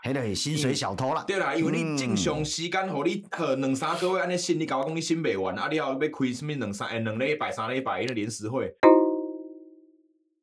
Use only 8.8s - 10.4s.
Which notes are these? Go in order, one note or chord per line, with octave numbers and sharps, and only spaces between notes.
D#4 E4 F#4 C5 D#5 A#5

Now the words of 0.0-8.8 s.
还得薪水小偷啦。对啦，因为你正常时间和你和两三个月安尼审，你搞我讲你审不完，啊，你要要开什么两三诶两礼拜三礼拜的临时会。